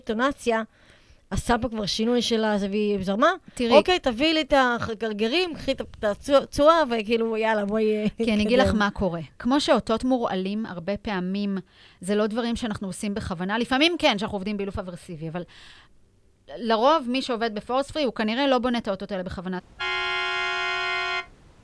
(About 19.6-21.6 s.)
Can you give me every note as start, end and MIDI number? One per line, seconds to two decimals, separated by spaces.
19.80 21.19 66
19.80 21.19 77
19.80 21.19 80
19.80 21.19 84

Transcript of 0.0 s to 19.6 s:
טונציה עשה פה כבר שינוי של הזה, והיא זרמה. תראי. אוקיי, תביאי לי את הגרגרים, קחי את הצועה, וכאילו, יאללה, בואי... כי אני אגיד לך. מה קורה. כמו שאותות מורעלים, הרבה פעמים, זה לא דברים שאנחנו עושים בכוונה. לפעמים כן, שאנחנו עובדים באילוף אברסיבי, אבל לרוב מי שעובד בפורס פרי, הוא כנראה לא בונה את האותות האלה בכוונה.